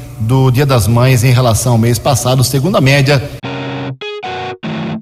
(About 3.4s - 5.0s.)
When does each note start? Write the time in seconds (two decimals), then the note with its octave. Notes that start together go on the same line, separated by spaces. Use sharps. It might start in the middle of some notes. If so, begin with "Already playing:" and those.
3.44 C3 C#4 A#4
4.02 G#4
4.24 F#4 A#4 B4 F#5
4.64 D#3 E3 F#3 A3